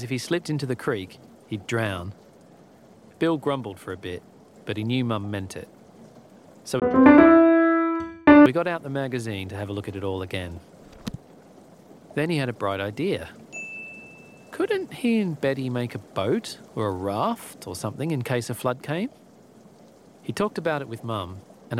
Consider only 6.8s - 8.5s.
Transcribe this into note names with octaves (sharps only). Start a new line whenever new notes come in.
B3
C4
D4
E4
D4